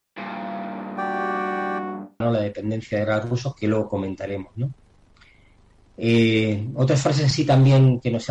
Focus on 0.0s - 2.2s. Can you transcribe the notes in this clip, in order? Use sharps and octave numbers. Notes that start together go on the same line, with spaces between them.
G2 A#2
F#4 G4 D5 G5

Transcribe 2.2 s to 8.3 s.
¿no? La dependencia de gas ruso, que luego comentaremos, ¿no? Eh, otras frases así también que nos